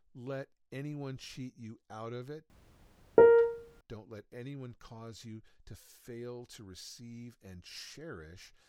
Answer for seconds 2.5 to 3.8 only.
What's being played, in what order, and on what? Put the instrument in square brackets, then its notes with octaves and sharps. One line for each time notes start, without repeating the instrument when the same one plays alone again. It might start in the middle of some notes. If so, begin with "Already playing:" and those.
[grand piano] A#4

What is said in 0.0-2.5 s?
let anyone cheat you out of it.